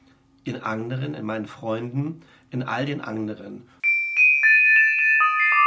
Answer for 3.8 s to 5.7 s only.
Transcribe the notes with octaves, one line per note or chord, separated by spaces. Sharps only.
D7
D#7
A6
E7
E7
D#6
C7
D6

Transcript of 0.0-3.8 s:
in anderen, in meinen Freunden, in all den anderen.